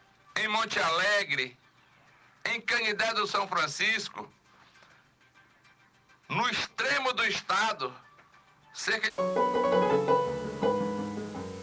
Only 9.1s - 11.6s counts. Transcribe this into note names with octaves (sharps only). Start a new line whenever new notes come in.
F#3 C#5 C#6
B3 B4 B5
B3 B4 B5
C#5 C#6
F#3 B4 B5
G#4 G#5
C#3 A4 A5
C#3 B4 B5
D2
G#3
G#2 B4 B5
G#2
G#2
G#3
F#2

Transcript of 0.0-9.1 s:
em Monte Alegre, em Canidé do São Francisco, no extremo do estado, cerca